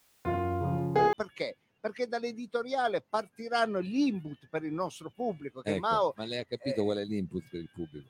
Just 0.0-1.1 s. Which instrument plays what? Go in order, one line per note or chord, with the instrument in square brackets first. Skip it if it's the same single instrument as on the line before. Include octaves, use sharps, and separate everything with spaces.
[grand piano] F#2 F4
C#3 F3
G#4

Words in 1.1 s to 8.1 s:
Perché? Perché dall'editoriale partiranno gli input per il nostro pubblico, che Ecco, Mao ma lei ha capito eh, qual è l'input per il pubblico?